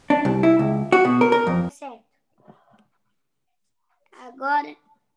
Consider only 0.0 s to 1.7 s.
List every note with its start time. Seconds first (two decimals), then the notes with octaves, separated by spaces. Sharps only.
0.10 D4
0.25 C2
0.43 E4
0.59 C#2
0.92 F#4
1.05 B2
1.21 A#4
1.32 A#4
1.47 F2